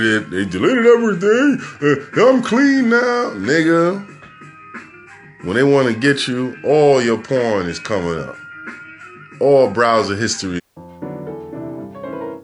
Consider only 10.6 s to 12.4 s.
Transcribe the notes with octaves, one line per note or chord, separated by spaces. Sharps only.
F2
D3 F#3 B3 D4
E2 A4
C3 E3 A3 D4
G2
C#5
E3 A3 C#4 C5
B4
A#4